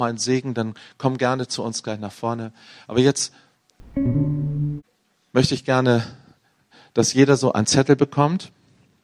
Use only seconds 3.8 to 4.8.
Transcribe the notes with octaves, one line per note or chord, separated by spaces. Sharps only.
C#4
B2
D3